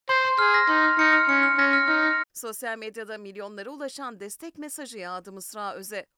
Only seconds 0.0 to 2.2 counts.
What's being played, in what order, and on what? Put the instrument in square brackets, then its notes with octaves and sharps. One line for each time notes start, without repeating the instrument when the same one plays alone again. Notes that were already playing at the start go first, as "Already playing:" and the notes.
[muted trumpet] C5 [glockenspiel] C6
[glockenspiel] C6
[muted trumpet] G#4 [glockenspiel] F6
[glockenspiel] A#6
[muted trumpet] D#4 [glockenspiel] C6
[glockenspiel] F6
[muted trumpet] D#4 [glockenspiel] C#7
[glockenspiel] F6
[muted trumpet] C#4 [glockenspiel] C#7
[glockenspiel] F6
[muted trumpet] C#4 [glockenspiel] A#6
[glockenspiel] F6
[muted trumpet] D#4 [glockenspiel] F6
[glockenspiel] A#6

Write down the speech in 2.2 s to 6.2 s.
Sosyal medyada milyonlara ulaşan destek mesajı yağdı Mısra Öz'e.